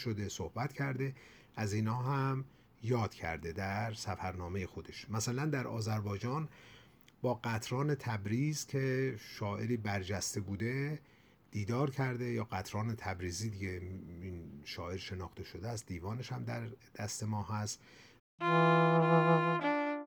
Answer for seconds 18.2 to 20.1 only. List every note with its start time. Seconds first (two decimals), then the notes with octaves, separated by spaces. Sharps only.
18.41 E3 F4
19.02 F4
19.62 D4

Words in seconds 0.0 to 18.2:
شده صحبت کرده از اینا هم یاد کرده در سفرنامه خودش. مثلا در آذربایجان با قطران تبریز که شاعری برجسته بوده دیدار کرده یا قطران تبریزی دیگه این شاعر شناخته شده است دیوانش هم در دست ما هست.